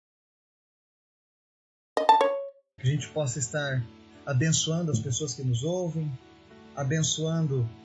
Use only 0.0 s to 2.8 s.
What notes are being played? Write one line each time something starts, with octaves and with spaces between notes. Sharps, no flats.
D#5
A5
C#5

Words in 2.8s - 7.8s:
que a gente possa estar abençoando as pessoas que nos ouvem, abençoando